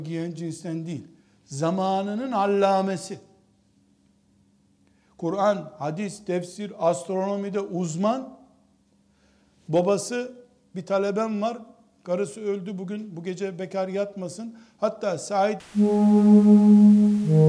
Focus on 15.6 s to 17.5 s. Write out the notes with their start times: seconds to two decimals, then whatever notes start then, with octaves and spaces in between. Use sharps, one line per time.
15.75 G#3
17.24 D#3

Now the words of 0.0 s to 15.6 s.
giyen cinsten değil. Zamanının allamesi. Kur'an, hadis, tefsir, astronomide uzman Babası bir talebem var. Karısı öldü bugün bu gece bekar yatmasın. Hatta Said